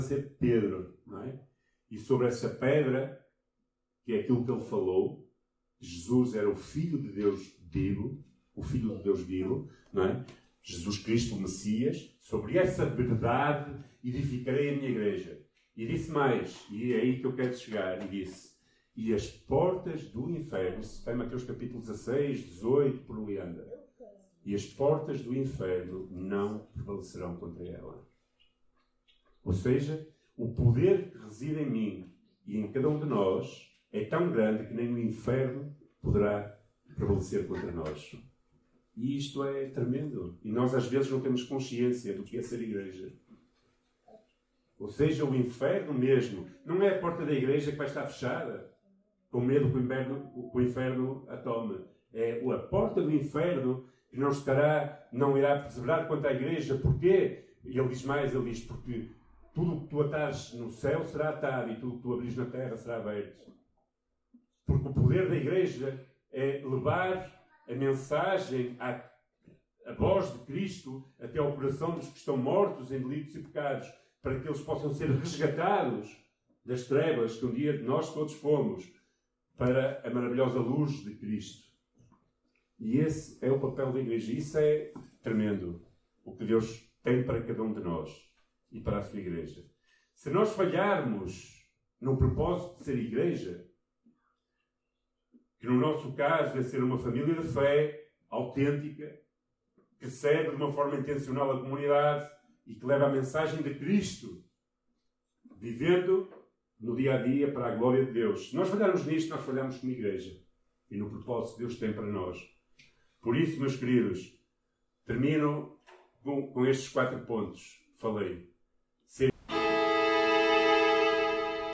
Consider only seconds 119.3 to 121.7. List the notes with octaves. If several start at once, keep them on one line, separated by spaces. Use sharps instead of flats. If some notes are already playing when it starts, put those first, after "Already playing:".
E4 G#4 A4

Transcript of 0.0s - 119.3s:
ser Pedro, não é? E sobre essa pedra, que é aquilo que ele falou, Jesus era o Filho de Deus vivo, o Filho de Deus vivo, não é? Jesus Cristo, o Messias, sobre essa verdade edificarei a minha igreja. E disse mais, e é aí que eu quero chegar, e disse: e as portas do inferno, se está em Mateus capítulo 16, 18, por ali anda. E as portas do inferno não prevalecerão contra ela. Ou seja, O poder que reside em mim e em cada um de nós é tão grande que nem o inferno poderá prevalecer contra nós. E isto é tremendo. E nós às vezes não temos consciência do que é ser igreja. Ou seja, o inferno mesmo. Não é a porta da igreja que vai estar fechada, com medo que o inferno, o inferno a tome. É a porta do inferno que não estará, não irá perseverar quanto à igreja. Porquê? E ele diz mais, ele diz, porque tudo o que tu atares no céu será atado e tudo o que tu abris na terra será aberto. Porque o poder da igreja é levar a mensagem, a, a voz de Cristo até ao coração dos que estão mortos em delitos e pecados, para que eles possam ser resgatados das trevas que um dia nós todos fomos, para a maravilhosa luz de Cristo. E esse é o papel da igreja. Isso é tremendo. O que Deus tem para cada um de nós e para a sua igreja. Se nós falharmos no propósito de ser igreja, que no nosso caso é ser uma família de fé autêntica, que serve de uma forma intencional a comunidade e que leva a mensagem de Cristo, vivendo no dia a dia para a glória de Deus. Se nós falharmos nisto, nós falhamos como igreja e no propósito que Deus tem para nós. Por isso, meus queridos, termino com, com estes quatro pontos. Falei. Ser